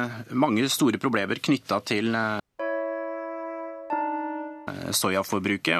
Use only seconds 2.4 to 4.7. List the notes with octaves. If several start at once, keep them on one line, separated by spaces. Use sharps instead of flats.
E4 C#5
D4 D#4 A5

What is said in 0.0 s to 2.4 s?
mange store problemer knytta til